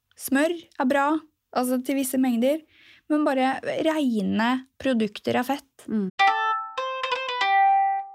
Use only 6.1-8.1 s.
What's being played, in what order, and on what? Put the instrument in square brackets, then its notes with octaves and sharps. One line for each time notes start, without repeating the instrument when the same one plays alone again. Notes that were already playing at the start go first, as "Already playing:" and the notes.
[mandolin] G4
A4
C5
C5
B4
C5
B4
G4